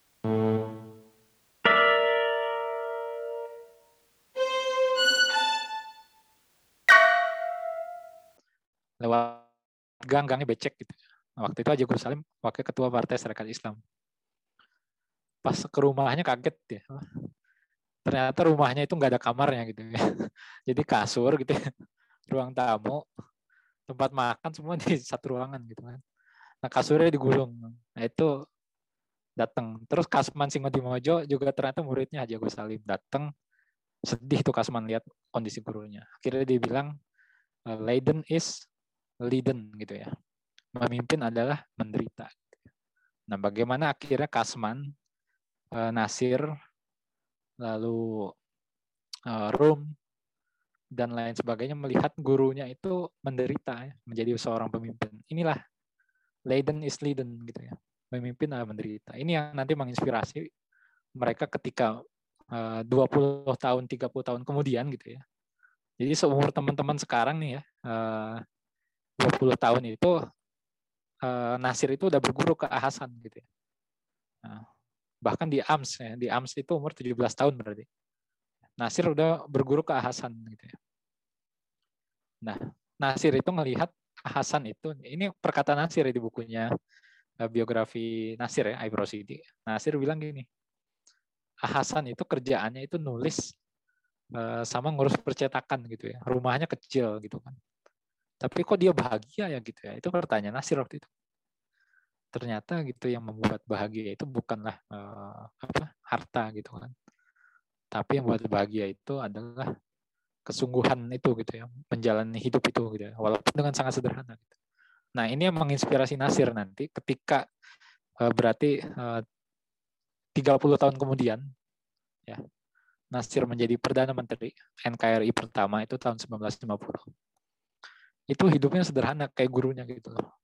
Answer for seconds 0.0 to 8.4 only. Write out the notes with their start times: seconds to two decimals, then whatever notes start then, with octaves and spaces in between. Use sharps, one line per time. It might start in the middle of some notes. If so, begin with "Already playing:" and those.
0.24 A2
1.65 A#4 D5 E5
4.37 C5
4.99 F#6
5.33 A5
6.89 E5 F5 C#6 F#6 A#6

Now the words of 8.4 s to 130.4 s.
Lewat gang-gangnya becek gitu. Waktu itu Haji Agus Salim wakil ketua Partai Serikat Islam. Pas ke rumahnya kaget ya. Ternyata rumahnya itu nggak ada kamarnya gitu ya. Jadi kasur gitu ya. Ruang tamu, tempat makan semua di satu ruangan gitu kan. Nah kasurnya digulung. Nah itu datang. Terus Kasman Singodimojo juga ternyata muridnya Haji Agus Salim datang. Sedih tuh Kasman lihat kondisi gurunya. Akhirnya dia bilang Leiden is leaden gitu ya. Memimpin adalah menderita. Nah bagaimana akhirnya Kasman, Nasir, lalu Rum, dan lain sebagainya melihat gurunya itu menderita ya, menjadi seorang pemimpin. Inilah Leiden is Leiden gitu ya. Pemimpin adalah menderita. Ini yang nanti menginspirasi mereka ketika uh, 20 tahun, 30 tahun kemudian gitu ya. Jadi seumur teman-teman sekarang nih ya, uh, 20 tahun itu uh, Nasir itu udah berguru ke Hasan gitu ya. Nah, bahkan di AMS ya, di AMS itu umur 17 tahun berarti. Nasir udah berguru ke Hasan gitu ya. Nah, Nasir itu melihat Hasan itu, ini perkataan Nasir di bukunya eh, biografi Nasir ya, Ibrosidi. Nasir bilang gini, Hasan itu kerjaannya itu nulis eh, sama ngurus percetakan gitu ya. Rumahnya kecil gitu kan. Tapi kok dia bahagia ya gitu ya. Itu pertanyaan Nasir waktu itu. Ternyata gitu yang membuat bahagia itu bukanlah uh, apa harta gitu kan. Tapi yang buat bahagia itu adalah kesungguhan itu gitu ya, menjalani hidup itu gitu ya, walaupun dengan sangat sederhana. Gitu. Nah ini yang menginspirasi Nasir nanti ketika uh, berarti uh, 30 tahun kemudian ya Nasir menjadi perdana menteri NKRI pertama itu tahun 1950. Itu hidupnya sederhana kayak gurunya gitu loh.